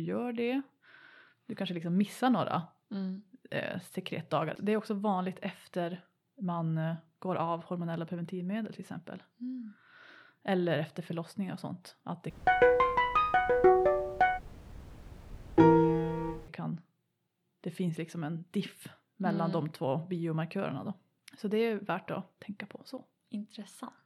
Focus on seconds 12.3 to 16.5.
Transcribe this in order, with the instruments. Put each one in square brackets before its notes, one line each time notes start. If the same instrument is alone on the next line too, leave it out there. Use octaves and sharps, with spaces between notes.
[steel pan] F#5
B4
C6
B5
D#6
F#5
B4
F#4
D5
F#5
[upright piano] E3 A#4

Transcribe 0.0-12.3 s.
gör det. Du kanske liksom missar några Mm. eh, sekretdagar. Det är också vanligt efter man går av hormonella preventivmedel till exempel. Mm. Eller efter förlossningar och sånt. Att det